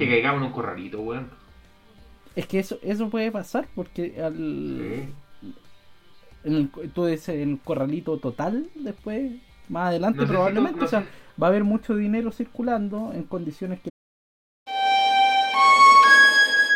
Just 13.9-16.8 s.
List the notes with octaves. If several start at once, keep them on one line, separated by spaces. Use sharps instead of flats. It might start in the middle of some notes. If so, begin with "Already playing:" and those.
G5
C#6
G#6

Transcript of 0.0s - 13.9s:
que caigamos en un corralito, weón. Es que eso, eso puede pasar porque al... En el, tú dices, en el corralito total después, más adelante probablemente, o sea, va a haber mucho dinero circulando en condiciones que